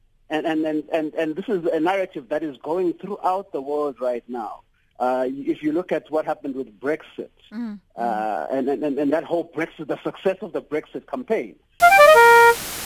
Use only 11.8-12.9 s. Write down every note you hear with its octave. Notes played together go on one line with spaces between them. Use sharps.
F5
G5
D5
D#5
A#4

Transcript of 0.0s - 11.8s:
And, and, and, and, and this is a narrative that is going throughout the world right now. Uh, if you look at what happened with Brexit, uh, and, and, and that whole Brexit, the success of the Brexit campaign,